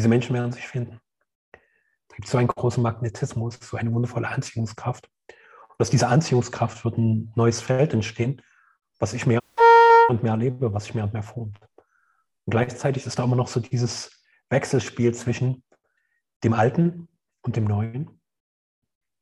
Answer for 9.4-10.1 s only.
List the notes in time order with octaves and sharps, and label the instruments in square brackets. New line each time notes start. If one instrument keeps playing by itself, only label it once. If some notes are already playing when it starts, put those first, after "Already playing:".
[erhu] A#4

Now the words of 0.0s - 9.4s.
diese Menschen werden sich finden. Da gibt es so einen großen Magnetismus, so eine wundervolle Anziehungskraft. Und aus dieser Anziehungskraft wird ein neues Feld entstehen, was ich mehr